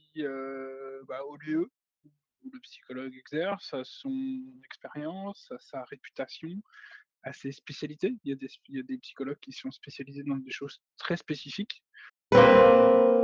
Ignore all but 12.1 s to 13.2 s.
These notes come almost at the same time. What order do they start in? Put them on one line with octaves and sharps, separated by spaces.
B4 C4 A#3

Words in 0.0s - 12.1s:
euh, bah, au lieu où le psychologue exerce, à son expérience, à sa réputation, à ses spécialités. Il y, a des, psychologues qui sont spécialisés dans des choses très spécifiques,